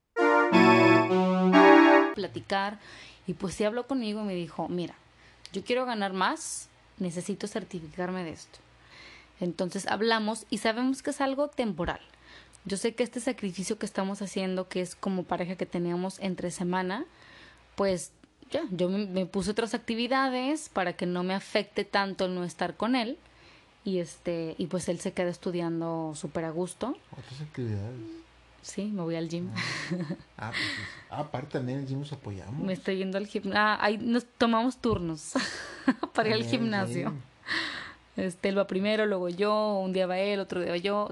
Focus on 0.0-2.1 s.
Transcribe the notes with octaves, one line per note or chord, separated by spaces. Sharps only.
D4 F4 A#4
A#2 F#3 E4 A5 C#6 D#7
F#3
D4 E4 G4 G#5 A#5 C#6